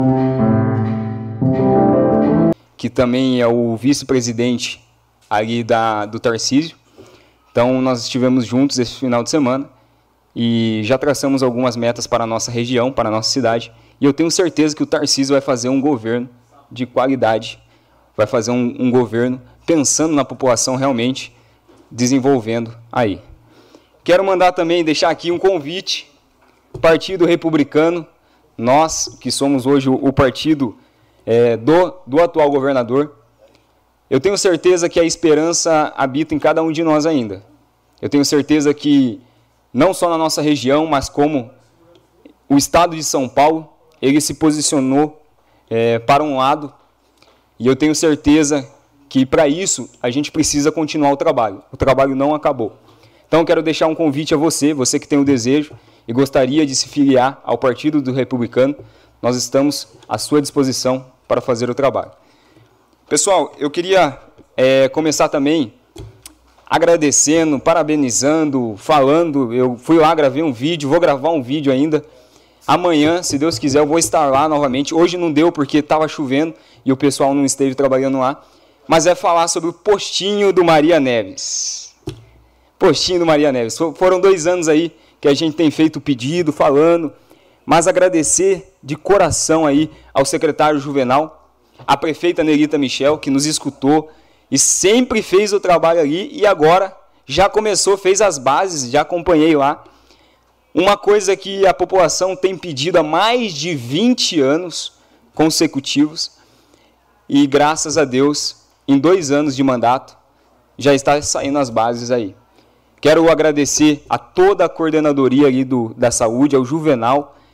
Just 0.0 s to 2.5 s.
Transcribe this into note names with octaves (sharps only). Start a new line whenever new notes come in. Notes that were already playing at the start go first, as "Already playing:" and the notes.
Already playing: C3
A2
C3
G3 C4
E4
A3 D4
C4 E4
A3 D4
E3 A3
E4